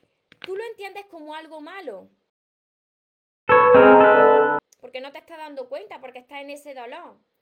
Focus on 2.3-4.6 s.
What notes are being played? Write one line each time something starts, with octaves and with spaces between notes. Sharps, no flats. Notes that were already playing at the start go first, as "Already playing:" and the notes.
A4 B4 C#5
G#3 C4 G#4 A#4
A4 B4
D3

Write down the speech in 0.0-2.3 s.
Tú lo entiendes como algo malo,